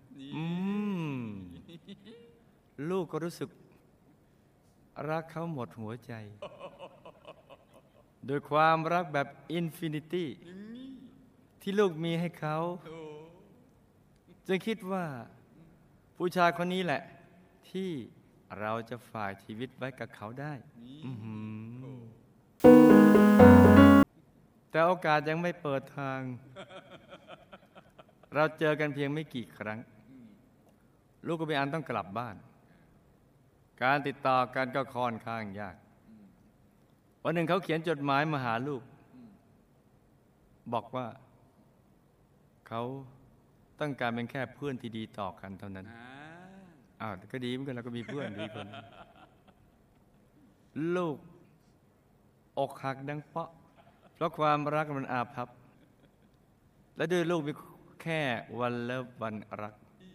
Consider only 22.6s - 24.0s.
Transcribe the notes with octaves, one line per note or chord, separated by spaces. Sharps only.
D#3 B3
G#3
G#3
F#2 B3
G#3
C#4